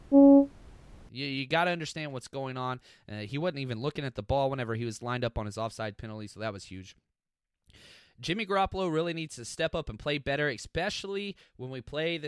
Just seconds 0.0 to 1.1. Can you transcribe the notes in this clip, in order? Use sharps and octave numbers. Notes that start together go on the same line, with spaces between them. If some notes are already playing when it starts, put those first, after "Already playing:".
C#4